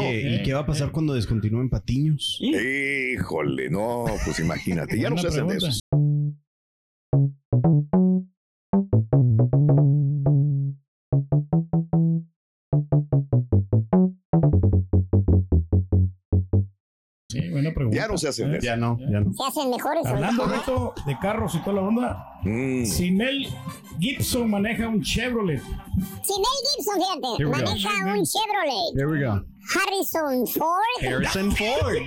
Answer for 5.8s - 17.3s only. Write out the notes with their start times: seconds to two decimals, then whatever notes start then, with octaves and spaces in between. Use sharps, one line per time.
5.93 D3
7.13 C#3
7.53 B2
7.64 E3
7.73 D3
7.93 F#3
8.73 G3
8.93 A2
9.13 C#3
9.21 B2
9.31 A2
9.39 B2
9.53 C#3
9.61 D3
9.69 C#3
9.78 D3
9.85 C#3
9.93 D3
10.02 C#3
10.10 D3
10.18 C#3
10.26 D3
10.35 C#3
10.43 D3
10.51 C#3
11.13 C#3
11.32 D3
11.53 E3
11.73 E3
11.93 E3
12.73 D3
12.92 D3
13.13 C#3
13.33 B2
13.52 G2
13.73 A2
13.93 F#3
14.33 E3
14.43 D3
14.53 F#2
14.63 G2
14.73 F#2
14.93 F#2
15.13 G2
15.28 E2
15.33 F#2
15.52 E2
15.73 F#2
15.92 F#2
16.33 F#2
16.53 G2